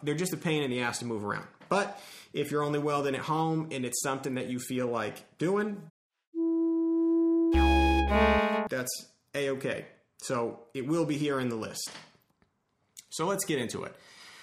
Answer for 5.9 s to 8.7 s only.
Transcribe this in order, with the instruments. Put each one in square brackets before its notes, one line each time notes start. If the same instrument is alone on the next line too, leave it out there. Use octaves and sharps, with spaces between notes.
[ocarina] E4
[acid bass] C#2 [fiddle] G#5
[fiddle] G#3 A3